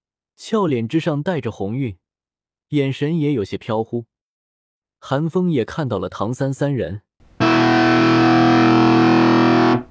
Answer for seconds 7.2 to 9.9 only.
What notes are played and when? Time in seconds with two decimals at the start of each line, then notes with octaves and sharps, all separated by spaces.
7.41 B2 E4